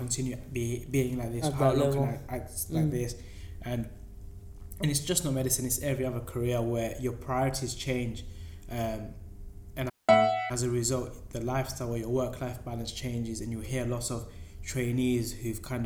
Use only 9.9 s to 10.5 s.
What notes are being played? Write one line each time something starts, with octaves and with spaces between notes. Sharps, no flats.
A2 E5 F#5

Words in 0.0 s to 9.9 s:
continue be, being like this? At how long level. can I act like Mm. this? And and it's just not medicine; it's every other career where your priorities change, um, and